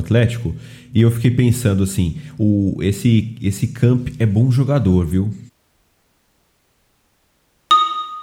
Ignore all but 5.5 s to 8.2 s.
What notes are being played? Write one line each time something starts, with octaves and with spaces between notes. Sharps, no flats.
D#6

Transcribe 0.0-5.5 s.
Atlético e eu fiquei pensando assim, o, esse, esse Camp é bom jogador, viu?